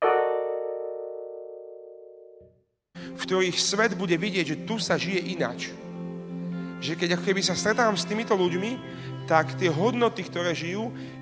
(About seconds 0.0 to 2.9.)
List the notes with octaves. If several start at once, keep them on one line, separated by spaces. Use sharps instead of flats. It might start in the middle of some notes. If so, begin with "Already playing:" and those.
F#4 A4 A#4 D5 D#5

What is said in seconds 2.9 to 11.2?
v ktorých svet bude vidieť, že tu sa žije ináč. Že keď keby sa stretávam s týmito ľuďmi, tak tie hodnoty, ktoré žijú,